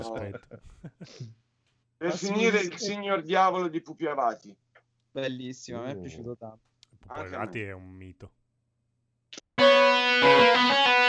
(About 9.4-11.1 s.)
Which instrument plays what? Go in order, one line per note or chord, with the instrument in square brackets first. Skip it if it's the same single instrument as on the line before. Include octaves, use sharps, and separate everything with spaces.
[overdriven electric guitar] B3 [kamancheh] C#5
[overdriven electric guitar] C#3 [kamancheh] B4
[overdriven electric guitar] A#3
B3
C#4
B3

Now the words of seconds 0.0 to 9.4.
rispetto. per Ma sì, finire sì. il signor diavolo di Pupi Avati. Bellissimo, a me è Oh. piaciuto tanto. Popolati è un mito.